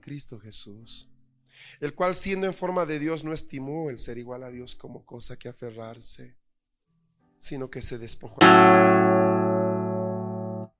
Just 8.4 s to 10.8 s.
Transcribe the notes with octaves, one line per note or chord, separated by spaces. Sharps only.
A2 F#3 C#4